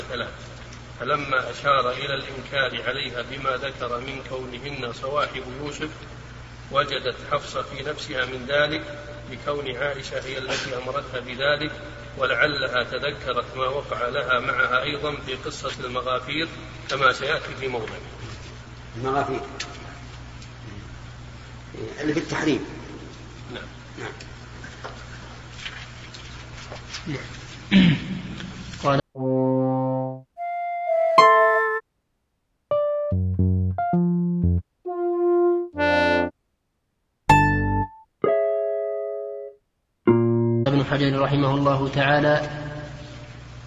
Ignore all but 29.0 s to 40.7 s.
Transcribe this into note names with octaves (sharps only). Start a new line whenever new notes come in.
C3
F5
E5
A4 C6
D5
F#2
F#2
F5
F3
F2
F4
F2 D4
G1 D3 A5
G#4 C#5 E5
A#2 A#3 F4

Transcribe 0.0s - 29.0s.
ثلاث فلما أشار إلى الإنكار عليها بما ذكر من كونهن صواحب يوسف وجدت حفصة في نفسها من ذلك لكون عائشة هي التي أمرتها بذلك ولعلها تذكرت ما وقع لها معها أيضا في قصة المغافير كما سيأتي في موضع. المغافير. اللي في التحريم. نعم. نعم. قال